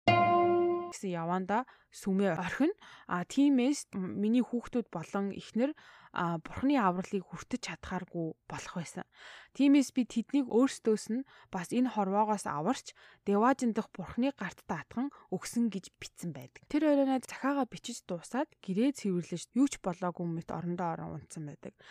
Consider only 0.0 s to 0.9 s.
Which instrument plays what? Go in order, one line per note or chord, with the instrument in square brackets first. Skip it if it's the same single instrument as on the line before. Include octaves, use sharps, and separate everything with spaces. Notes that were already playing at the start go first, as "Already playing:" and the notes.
[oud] F4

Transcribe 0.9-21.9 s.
гэсэн явандаа сүмээ орхино. А тиймээс миний хүүхдүүд болон ихнэр а бурхны авралыг хүртэж чадхааргүй болох байсан. Тиймээс би тэднийг өөрсдөөс нь бас энэ хорвоогоос аварч Деважин дахь бурхны гарт даатхан өгсөн гэж бичсэн байдаг. Тэр оройноо захаага бичиж дуусаад гэрээ цэвэрлэж юу ч болоогүй мэт орондоо орон унтсан байдаг.